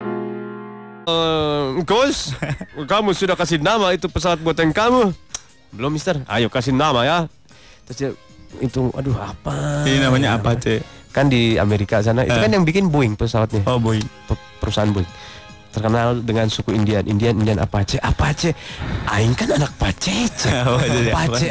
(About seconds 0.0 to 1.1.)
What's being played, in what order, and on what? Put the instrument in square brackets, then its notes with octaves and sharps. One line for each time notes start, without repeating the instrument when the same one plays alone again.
[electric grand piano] B2 G#3 F4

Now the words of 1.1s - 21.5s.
Eh, Gus, kamu sudah kasih nama itu pesawat buatan kamu? Belum, Mister. Ayo kasih nama ya. Terus dia itu, aduh apa? Ini namanya apa, Cek? Kan di Amerika sana itu Eh. kan yang bikin Boeing pesawatnya. Oh. Pe- perusahaan Boeing. Terkenal dengan suku Indian, Indian, Indian Apache, Apache. Aing kan anak Pacece. Oh, jadi Apache.